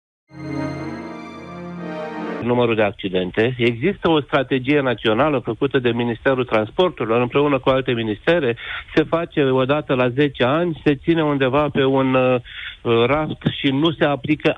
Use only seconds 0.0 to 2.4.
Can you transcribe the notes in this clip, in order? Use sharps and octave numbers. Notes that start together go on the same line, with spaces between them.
F2 C#3 D#4 C7
A#3 E4
D6
F3
A3 A#3 D#4 D#5 G5
F3 F#3 A3 A#3 D4 D#4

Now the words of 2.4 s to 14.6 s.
numărul de accidente. Există o strategie națională făcută de Ministerul Transporturilor împreună cu alte ministere. Se face odată la 10 ani, se ține undeva pe un uh, raft și nu se aplică